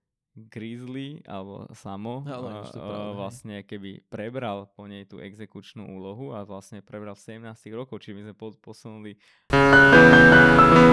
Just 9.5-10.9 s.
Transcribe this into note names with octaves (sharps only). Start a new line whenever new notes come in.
C#3
F#6
E3 B3 G6
G6
C#3 F#6
E6
E3 B3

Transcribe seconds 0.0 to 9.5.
Grizzly alebo Samo no, uh, uh, vlastne keby prebral po nej tú exekučnú úlohu a vlastne prebral v 17 rokov, či my sme posunuli